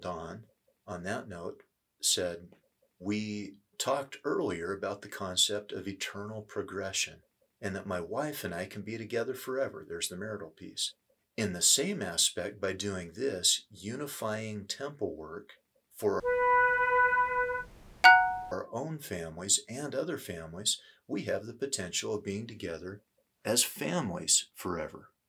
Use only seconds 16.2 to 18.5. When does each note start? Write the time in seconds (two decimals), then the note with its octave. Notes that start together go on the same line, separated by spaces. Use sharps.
16.23 B4
18.04 F#5 A#5 F#6